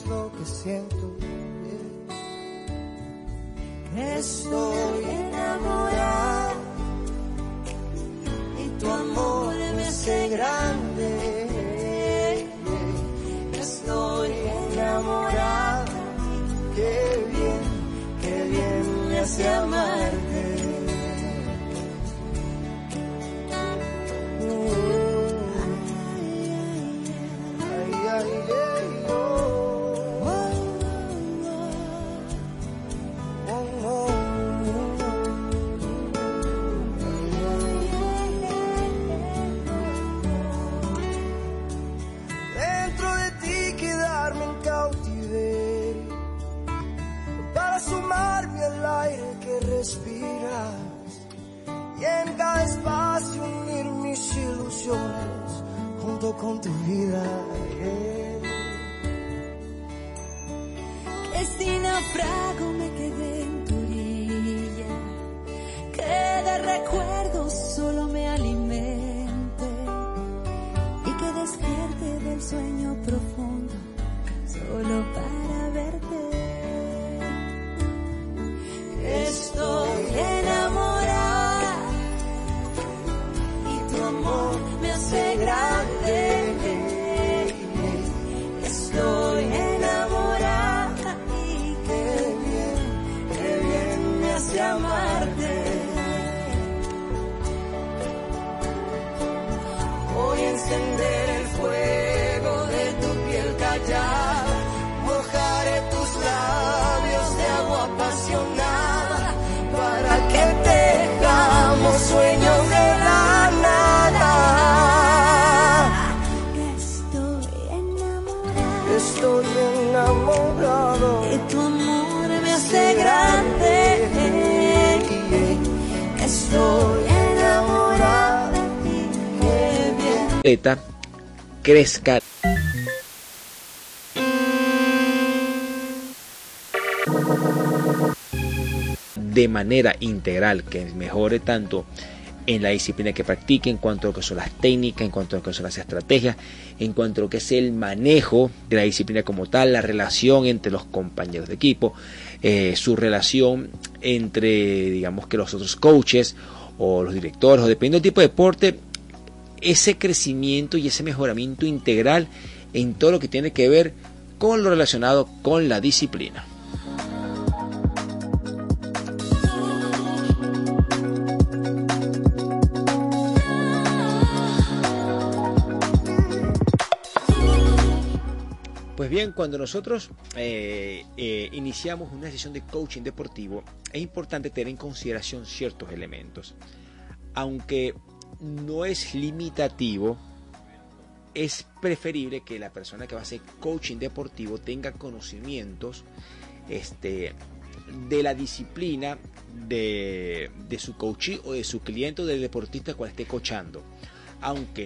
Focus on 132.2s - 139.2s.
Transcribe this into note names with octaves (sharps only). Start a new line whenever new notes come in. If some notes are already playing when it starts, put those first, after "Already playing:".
A#1 F#3 G4 F5 B6
E2 D#3 A6
B2 A#6
C5 A6
B3 C4 C5
G4 A#4 D5 E5 F#5
D3 D#3 F3 B3 D#4
D2 C3 G#5